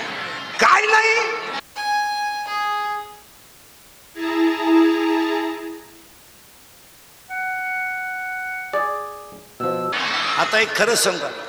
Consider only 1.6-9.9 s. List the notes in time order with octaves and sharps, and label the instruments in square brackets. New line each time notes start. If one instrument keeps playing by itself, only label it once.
[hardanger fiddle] G#5
G#4
[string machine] E4 G#4 A5 A#5
[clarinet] F#5
[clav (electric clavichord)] G#4 D5
[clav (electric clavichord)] B2 F3 [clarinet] E6